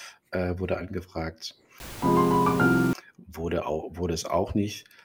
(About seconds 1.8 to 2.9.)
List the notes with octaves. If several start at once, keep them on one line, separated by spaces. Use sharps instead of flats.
C3 F3 G#3 B5
C6
B5
D6
C2 C3 F3 F6